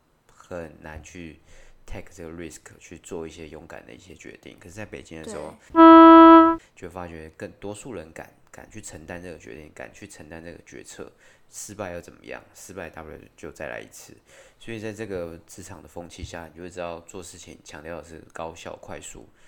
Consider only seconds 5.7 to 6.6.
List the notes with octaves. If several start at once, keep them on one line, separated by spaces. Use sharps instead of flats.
E4